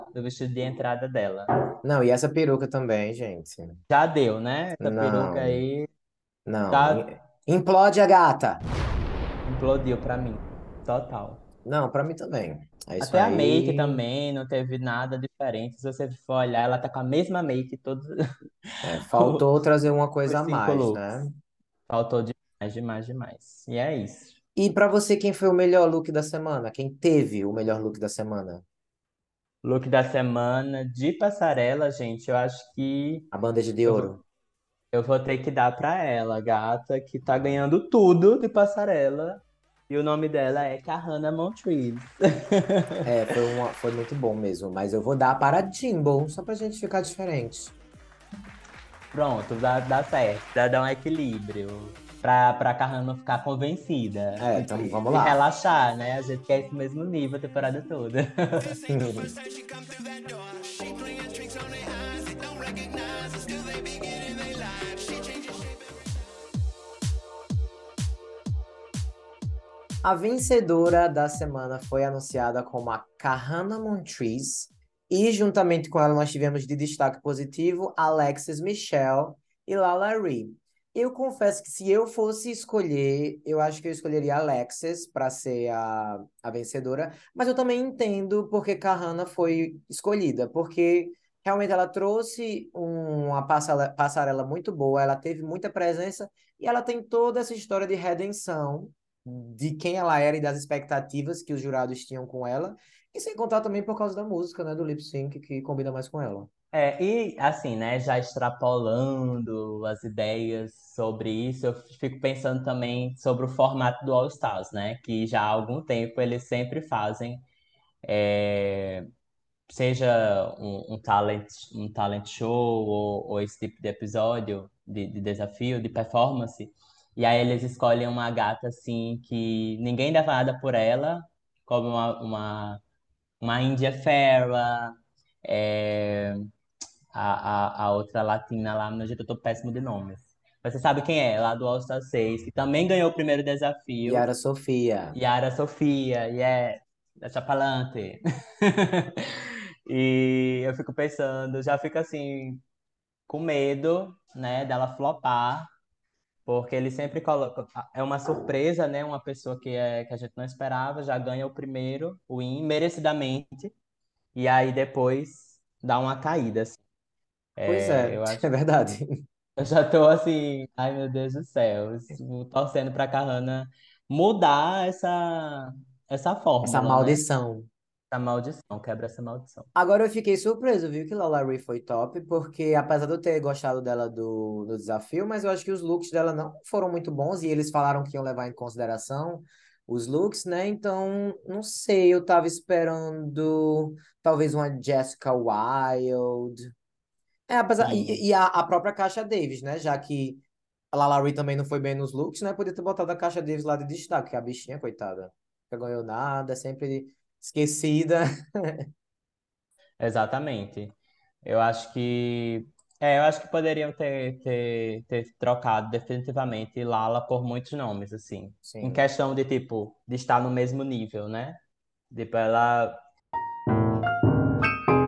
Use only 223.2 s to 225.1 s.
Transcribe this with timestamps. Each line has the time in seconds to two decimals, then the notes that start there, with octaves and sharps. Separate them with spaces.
223.33 A#5
223.67 E1 A2
224.03 F5 F6
224.23 D#1 G#1 C#2
224.62 D#6 E6 G6 C#7 D#7 E7
224.88 F1 G#4 C6 D#6 D7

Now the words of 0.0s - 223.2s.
do vestido de entrada dela. Não, e essa peruca também, gente. Já deu, né? Essa peruca Não, aí não. tá, Implode a gata. implodiu pra mim. Total. Não, pra mim também. É isso Até a make também não teve nada diferente. Se você for olhar, ela tá com a mesma make todos É, faltou trazer uma coisa a mais, looks. né? Faltou demais, demais, demais. E é isso. E pra você, quem foi o melhor look da semana? Quem teve o melhor look da semana? Look da semana de passarela, gente, eu acho que A bandeja de ouro. eu vou ter que dar pra ela, gata, que tá ganhando tudo de passarela. E o nome dela é Kahana Montrese. É, foi, uma, foi muito bom mesmo. Mas eu vou dar para Jimbo, só pra gente ficar diferente. Pronto, dá, dá certo, dá, dá um equilíbrio. Pra, pra Kahana não ficar convencida. É, E, então e- vamos e lá. relaxar, né? A gente quer esse mesmo nível a temporada toda. A vencedora da semana foi anunciada como a Kahana Montrese, e juntamente com ela nós tivemos de destaque positivo Alexis Michelle e Lala Ri. Eu confesso que se eu fosse escolher, eu acho que eu escolheria Alexis para ser a, a vencedora, mas eu também entendo porque Kahana foi escolhida, porque realmente ela trouxe um- uma passarela muito boa, ela teve muita presença e ela tem toda essa história de redenção de quem ela era e das expectativas que os jurados tinham com ela, e sem contar também por causa da música, né, do lip sync, que combina mais com ela. É, e assim, né, já extrapolando as ideias sobre isso, eu fico pensando também sobre o formato do All Stars, né, que já há algum tempo eles sempre fazem, é, seja um, um talent, um talent show ou, ou esse tipo de episódio de, de desafio, de performance, e aí eles escolhem uma gata assim que ninguém dava nada por ela, como uma, uma, uma India Farah, é, a, a, a outra latina lá, no jeito eu tô péssimo de nomes. Mas você sabe quem é, lá do All Star 6, que também ganhou o primeiro desafio. Yara Sofia. Yara Sofia, yes, deixa pa'lante. E eu fico pensando, já fico assim, com medo, né, dela flopar, porque ele sempre coloca, é uma surpresa, né, uma pessoa que, é, que a gente não esperava, já ganha o primeiro win, merecidamente, e aí depois dá uma caída, assim. Pois É, é, eu é acho verdade. Eu já tô assim, ai meu Deus do céu, torcendo pra Kahana mudar essa, essa Essa fórmula, né? Essa maldição, quebra essa maldição. Agora eu fiquei surpreso, viu, que Lala Ri foi top, porque apesar de eu ter gostado dela do, do desafio, mas eu acho que os looks dela não foram muito bons, e eles falaram que iam levar em consideração os looks, né? Então, não sei, eu tava esperando talvez uma Jessica Wilde. É, apesar, e, e a, a própria Caixa Davis, né? Já que a Lala também não foi bem nos looks, né? Podia ter botado a Caixa Davis lá de destaque, que a bichinha, coitada, nunca ganhou nada, é sempre esquecida. exatamente. Eu acho que, é, eu acho que poderiam ter, ter, ter trocado definitivamente Lala por muitos nomes, assim. Em Sim. questão de, tipo, de estar no mesmo nível, né? Tipo, ela